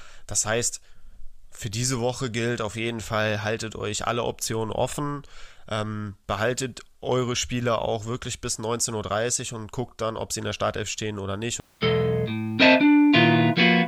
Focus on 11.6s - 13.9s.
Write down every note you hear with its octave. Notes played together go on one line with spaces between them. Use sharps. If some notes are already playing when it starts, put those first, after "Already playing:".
B1 E2 G#3 A4
A2
C4 A#4 C5 D#5 E5 A5
D4
A#2 D#3 B3 E4 F4
F3 A#3 B3 F4 F#4